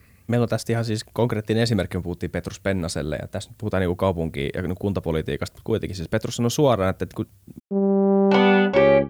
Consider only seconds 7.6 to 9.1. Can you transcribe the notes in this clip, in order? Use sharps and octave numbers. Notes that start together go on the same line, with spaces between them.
G3
B3 D4
C#2 C#4 G4